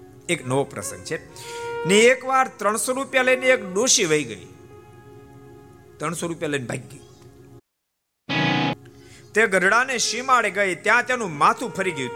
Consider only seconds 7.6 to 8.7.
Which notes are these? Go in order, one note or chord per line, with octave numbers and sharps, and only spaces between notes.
C3 D#3 F#3 B3 C#4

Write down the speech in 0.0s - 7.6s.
એક નવો પ્રસંગ છે. ને એકવાર ત્રણસો રૂપિયા લઈને એક ડોશી વહી ગઈ. ત્રણસો રૂપિયા લઈને ભાગી